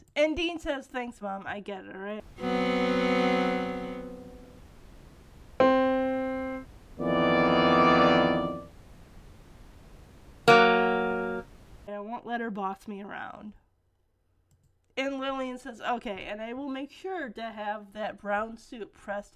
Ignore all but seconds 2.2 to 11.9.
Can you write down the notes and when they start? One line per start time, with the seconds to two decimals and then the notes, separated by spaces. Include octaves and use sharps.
2.41 F#3 B3 C4
5.60 C4
6.99 F2 D#3 E3 B3 D5
10.48 F#3 A#3